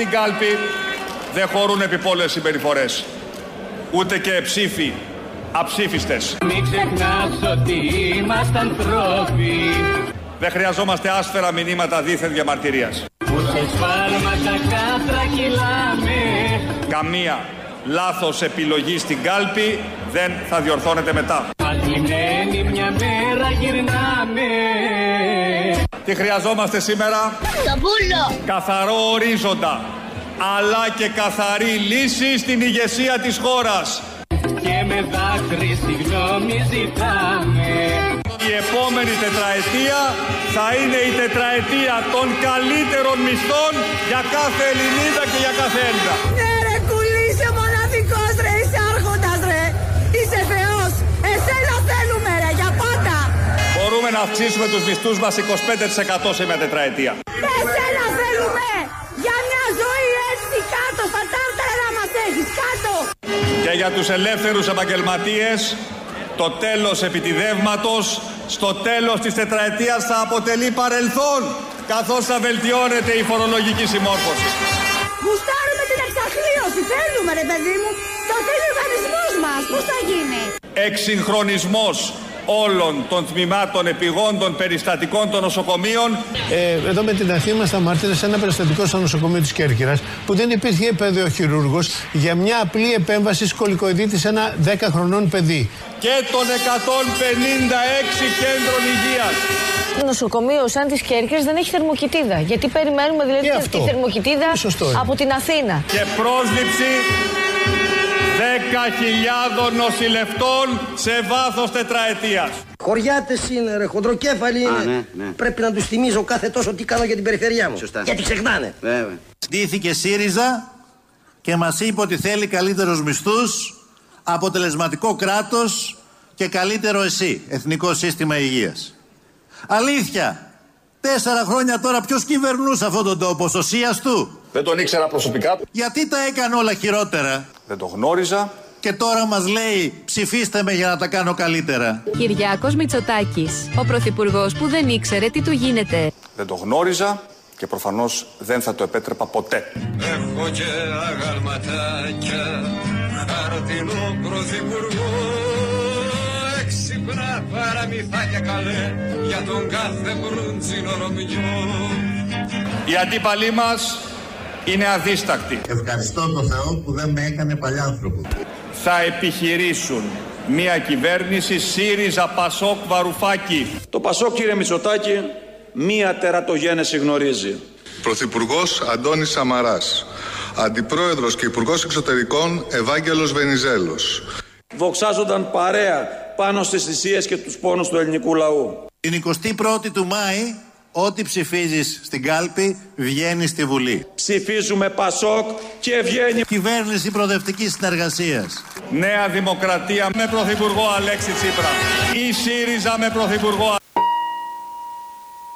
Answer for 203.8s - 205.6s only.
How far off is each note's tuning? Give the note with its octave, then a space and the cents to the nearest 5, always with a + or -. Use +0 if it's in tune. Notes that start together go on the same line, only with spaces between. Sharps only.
A#5 +35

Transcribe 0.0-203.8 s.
την κάλπη δεν χωρούν επιπόλαιες συμπεριφορές. Ούτε και ψήφοι αψήφιστες. Μην ξεχνάς ότι είμαστε ανθρώποι Δεν χρειαζόμαστε άσφαιρα μηνύματα δίθεν διαμαρτυρίας. Που σε σφάλματα κάτρα κυλάμε Καμία λάθος επιλογή στην κάλπη δεν θα διορθώνεται μετά. Παθλιμμένοι μια μέρα γυρνάμε Τι χρειαζόμαστε σήμερα; Το πούλο. Καθαρό ορίζοντα, αλλά και καθαρή λύση στην ηγεσία της χώρας. Και με δάκρυ συγγνώμη ζητάμε Η επόμενη τετραετία θα είναι η τετραετία των καλύτερων μισθών για κάθε Ελληνίδα και για κάθε Έλληνα. Ναι ρε κουλή, είσαι μοναδικός ρε, είσαι άρχοντας ρε. Είσαι θεός. Εσένα θέλουμε ρε, για πάντα. Μπορούμε να αυξήσουμε τους μισθούς μας 25% σε μια τετραετία. Και για τους ελεύθερους επαγγελματίες το τέλος επιτιδεύματος στο τέλος της τετραετίας θα αποτελεί παρελθόν καθώς θα βελτιώνεται η φορολογική συμμόρφωση. Γουστάρουμε την εξαθλίωση, θέλουμε ρε παιδί μου. Το θέλει ο οργανισμός μας, πώς θα γίνει; Εξυγχρονισμός όλων των τμήματων επιγόντων περιστατικών των νοσοκομείων Ε, εδώ με την Αθήνα ήμασταν μάρτυρες σε ένα περιστατικό στο νοσοκομείο της Κέρκυρας που δεν υπήρχε παιδεοχειρούργος για μια απλή επέμβαση σκολικοειδίτης σε ένα 10 χρονών παιδί. και των 156 κέντρων υγείας. Το νοσοκομείο σαν της Κέρκυρας δεν έχει θερμοκοιτίδα. Γιατί περιμένουμε δηλαδή Και τη αυτό. θερμοκοιτίδα Σωστό είναι. από την Αθήνα. και πρόσληψη 10.000 νοσηλευτών σε βάθος τετραετίας. Χωριάτες είναι ρε, χοντροκέφαλοι είναι. Πρέπει να τους θυμίζω κάθε τόσο τι κάνω για την περιφερειά μου. Γιατί ξεχνάνε. Στήθηκε ΣΥΡΙΖΑ και μας είπε ότι θέλει καλύτερους μισθούς, αποτελεσματικό κράτος και καλύτερο ΕΣΥ, Εθνικό Σύστημα Υγείας. Αλήθεια, τέσσερα χρόνια τώρα ποιος κυβερνούσε αυτόν τον τόπο, ο Σίας του; Δεν τον ήξερα προσωπικά. Γιατί τα έκανε όλα χειρότερα; Δεν το γνώριζα. Και τώρα μας λέει ψηφίστε με για να τα κάνω καλύτερα. Κυριάκος Μητσοτάκης, ο πρωθυπουργός που δεν ήξερε τι του γίνεται. Δεν το γνώριζα και προφανώς δεν θα το επέτρεπα ποτέ. Έχω και αγαλματάκια Χαρτινό πρωθυπουργό Έξυπνα παραμυθάκια καλέ Για τον κάθε μπρούντζινο Ρωμιό Οι αντίπαλοι μας είναι αδίστακτοι. Ευχαριστώ τον Θεό που δεν με έκανε παλιάνθρωπο. Θα επιχειρήσουν μια κυβέρνηση ΣΥΡΙΖΑ ΠΑΣΟΚ Βαρουφάκη. Το Πασόκ, κύριε Μητσοτάκη, μία τερατογένεση γνωρίζει. Πρωθυπουργός Αντώνης Σαμαράς. Αντιπρόεδρος και Υπουργός Εξωτερικών Ευάγγελος Βενιζέλος. Βοξάζονταν παρέα πάνω στις θυσίες και τους πόνους του ελληνικού λαού. Την 21η του Μάη Ό,τι ψηφίζεις στην κάλπη βγαίνεις στη Βουλή. Ψηφίζουμε Πασόκ και βγαίνει κυβέρνηση προοδευτικής συνεργασίας. Νέα Δημοκρατία με Πρωθυπουργό Αλέξη Τσίπρα. Η ΣΥΡΙΖΑ με Πρωθυπουργό